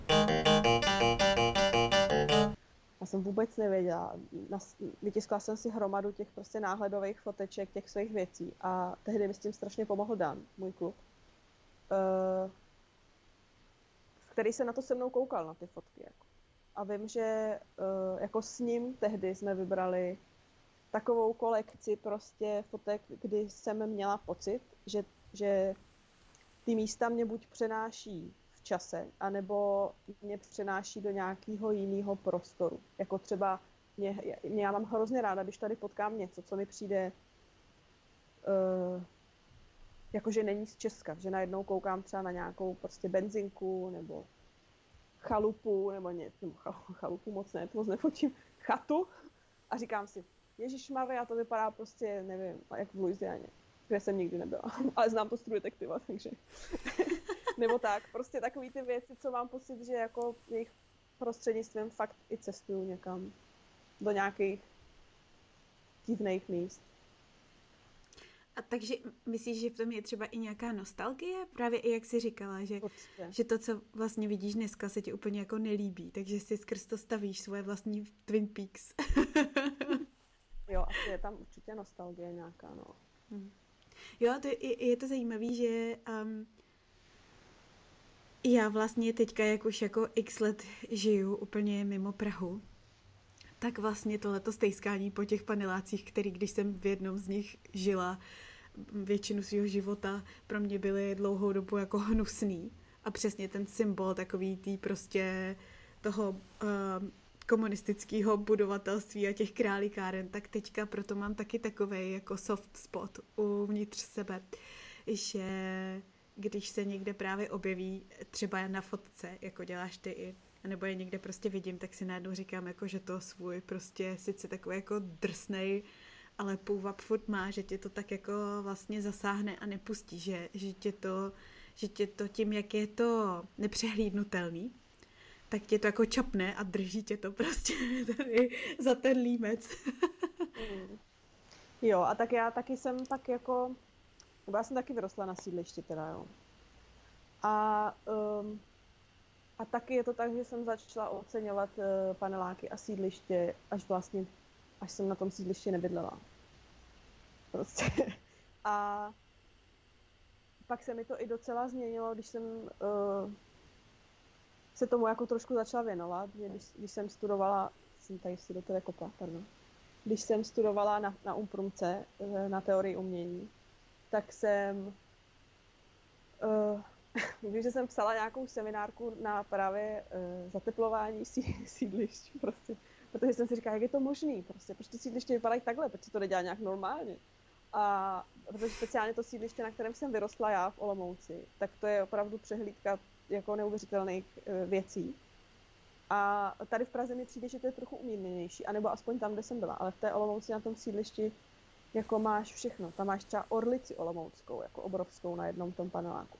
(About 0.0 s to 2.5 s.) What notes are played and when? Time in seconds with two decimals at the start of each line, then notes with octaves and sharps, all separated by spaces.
0.09 D#3 G#3
0.28 D#2
0.46 D#3 G#3
0.64 A#2
0.82 G3 D4
1.00 A#2
1.20 G3 D4
1.37 A#2
1.55 G3 D4
1.73 A#2
1.92 G3 D4
2.10 D2
2.29 D3 G#3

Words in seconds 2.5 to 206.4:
Já jsem vůbec nevěděla. Vytiskla jsem si hromadu těch prostě náhledových foteček, těch svých věcí a tehdy mi s tím strašně pomohl Dan, můj kluk, uh, který se na to se mnou koukal, na ty fotky. Jako. A vím, že uh, jako s ním tehdy jsme vybrali takovou kolekci prostě fotek, kdy jsem měla pocit, že že ty místa mě buď přenáší v čase, anebo mě přenáší do nějakého jiného prostoru. Jako třeba mě, mě, já mám hrozně ráda, když tady potkám něco, co mi přijde uh, jakože není z Česka, že najednou koukám třeba na nějakou prostě benzinku nebo chalupu, nebo ně, nebo chalupu moc ne, to moc nefotím, chatu a říkám si, Ježíš a to vypadá prostě, nevím, jak v Louisianě, kde jsem nikdy nebyla, ale znám to z detektiva, takže nebo tak, prostě takový ty věci, co mám pocit, že jako jejich prostřednictvím fakt i cestuju někam do nějakých divných míst. A takže myslíš, že v tom je třeba i nějaká nostalgie? Právě i jak jsi říkala, že, že to, co vlastně vidíš dneska, se ti úplně jako nelíbí, takže si skrz to stavíš svoje vlastní Twin Peaks. jo, asi je tam určitě nostalgie nějaká, no. Hmm. Jo, to je, je to zajímavé, že um, já vlastně teďka, jak už jako x let žiju úplně mimo Prahu, tak vlastně tohleto stejskání po těch panelácích, který když jsem v jednom z nich žila většinu svého života, pro mě byly dlouhou dobu jako hnusný. A přesně ten symbol takový tý prostě toho uh, komunistického budovatelství a těch králikáren, tak teďka proto mám taky takový jako soft spot uvnitř sebe, že když se někde právě objeví třeba na fotce, jako děláš ty i, nebo je někde prostě vidím, tak si najednou říkám, jako, že to svůj prostě sice takový jako drsnej, ale půvab furt má, že tě to tak jako vlastně zasáhne a nepustí, že, že, tě to, že tě to tím, jak je to nepřehlídnutelný, tak tě to jako čapne a drží tě to prostě tady za ten límec. mm. Jo, a tak já taky jsem tak jako, nebo já jsem taky vyrostla na sídlišti teda, jo. A um, a taky je to tak, že jsem začala oceňovat uh, paneláky a sídliště až vlastně, až jsem na tom sídlišti nebydlela. Prostě. A pak se mi to i docela změnilo, když jsem uh, se tomu jako trošku začala věnovat, že když, když jsem studovala, jsem tady si do toho kopla, pardon, když jsem studovala na, na Umprumce, eh, na teorii umění, tak jsem uh, Vím, že jsem psala nějakou seminárku na právě uh, zateplování sí, sídlišť, prostě, protože jsem si říkala, jak je to možný, prostě, proč ty sídliště vypadají takhle, proč se to nedělá nějak normálně. A protože speciálně to sídliště, na kterém jsem vyrostla já v Olomouci, tak to je opravdu přehlídka jako neuvěřitelných uh, věcí. A tady v Praze mi přijde, že to je trochu umírněnější, anebo aspoň tam, kde jsem byla, ale v té Olomouci na tom sídlišti jako máš všechno. Tam máš třeba orlici olomouckou, jako obrovskou na jednom tom paneláku.